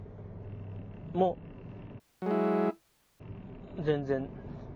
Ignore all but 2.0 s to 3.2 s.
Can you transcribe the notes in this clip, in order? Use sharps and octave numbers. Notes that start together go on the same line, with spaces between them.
F#3 G#3 E4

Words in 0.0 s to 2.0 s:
も